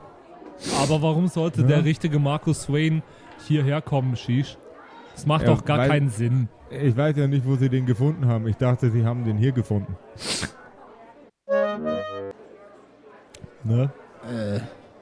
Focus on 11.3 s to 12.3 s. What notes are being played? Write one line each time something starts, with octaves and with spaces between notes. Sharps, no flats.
G#3 C#5
D#5
D#2
G2 D#5
G2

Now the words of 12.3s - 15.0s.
Ne? Äh,